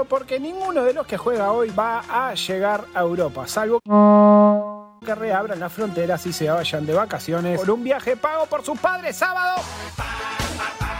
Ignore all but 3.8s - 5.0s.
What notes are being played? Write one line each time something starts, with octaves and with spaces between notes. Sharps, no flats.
G#3